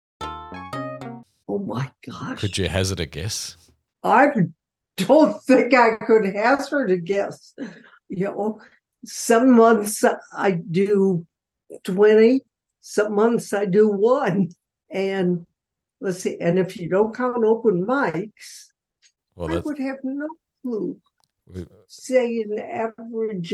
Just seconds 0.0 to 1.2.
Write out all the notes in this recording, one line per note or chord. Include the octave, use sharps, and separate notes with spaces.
D#2 F4 A4
F#2 G#5 C#6
C3 C#4 D#5
C3 F#3 A#3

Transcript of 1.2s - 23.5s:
Oh my gosh. Could you hazard a guess? I don't think I could hazard a guess. You know, some months I do 20, some months I do one. And let's see, and if you don't count open mics, well, I would have no clue. Say an average